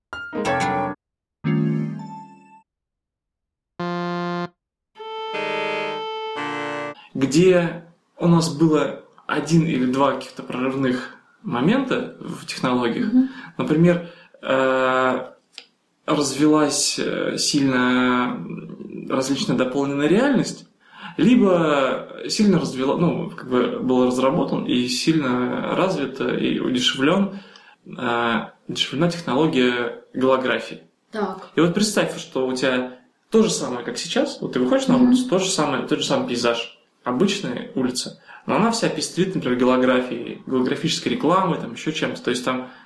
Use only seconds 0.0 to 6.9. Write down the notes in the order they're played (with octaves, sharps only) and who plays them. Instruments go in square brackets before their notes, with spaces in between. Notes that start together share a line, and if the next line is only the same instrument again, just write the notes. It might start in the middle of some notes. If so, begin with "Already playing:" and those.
[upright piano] F6
G#3 A#3 D#4
[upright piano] F1 C#5 G#6 [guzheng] A#3 G4 A4 [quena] G5
[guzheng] F#3 G3 D4
[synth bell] D#3 G3 A3 C4 C#4 F4
A5
[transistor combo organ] F3
[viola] A4
[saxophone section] D#3 G3 G#3
A#2 D3 D4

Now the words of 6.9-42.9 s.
где у нас было один или два каких-то прорывных момента в технологиях. Например, э, развелась э, сильно различная дополненная реальность, либо сильно развела, ну, как бы был разработан и сильно развит и удешевлен, э, удешевлена технология голографии. Так. И вот представь, что у тебя то же самое, как сейчас, вот ты выходишь на улицу, то же самое, тот же самый пейзаж, обычная улица, но она вся пестрит, например, голографией, голографической рекламой, там еще чем-то, то есть там